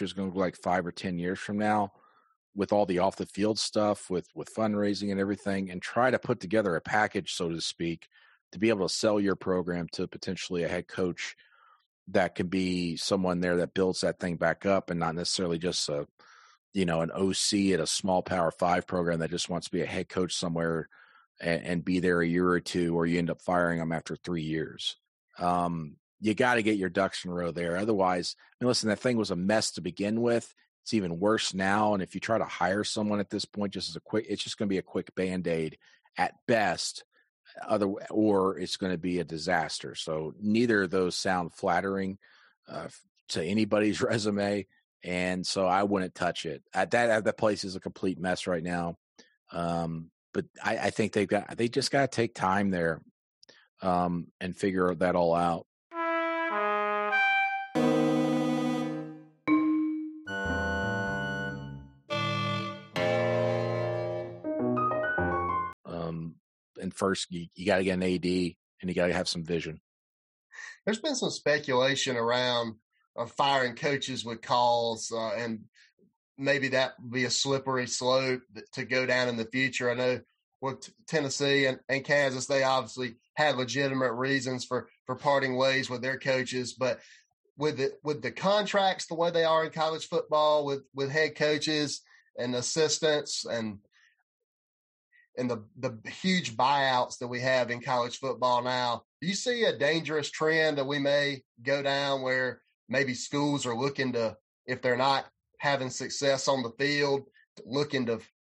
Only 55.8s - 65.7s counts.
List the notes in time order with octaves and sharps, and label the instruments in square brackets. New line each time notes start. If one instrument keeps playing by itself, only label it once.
[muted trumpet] E4
G#3
G5
[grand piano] D#3 C4 [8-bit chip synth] B3
[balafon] D#4
[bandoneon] G2 F#6
[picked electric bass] E2 C4
A2
C#2
[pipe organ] A2 D3 G3 [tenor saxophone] D4
[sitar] F2 [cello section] A#2
[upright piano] D#4
B2
D#6
D#5
F#6
F2
C#6
C6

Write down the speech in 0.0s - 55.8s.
is going to look like five or ten years from now with all the off the field stuff with with fundraising and everything and try to put together a package so to speak to be able to sell your program to potentially a head coach that can be someone there that builds that thing back up and not necessarily just a you know an OC at a small power 5 program that just wants to be a head coach somewhere and, and be there a year or two or you end up firing them after 3 years. Um, you got to get your ducks in a row there. Otherwise, I mean, listen, that thing was a mess to begin with. It's even worse now. And if you try to hire someone at this point, just as a quick, it's just going to be a quick band aid at best. Other or it's going to be a disaster. So neither of those sound flattering uh, to anybody's resume, and so I wouldn't touch it. At that, that place is a complete mess right now. Um, but I, I think they've got they just got to take time there um, and figure that all out.